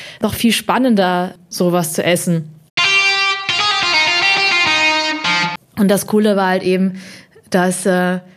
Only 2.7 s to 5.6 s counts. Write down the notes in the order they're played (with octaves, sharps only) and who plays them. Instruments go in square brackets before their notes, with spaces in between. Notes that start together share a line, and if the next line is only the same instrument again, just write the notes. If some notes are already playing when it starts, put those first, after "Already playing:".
[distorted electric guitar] F4
G4
F4
G#4
G4
F4
D#4
F4
G4
G4
F4
D#4
F3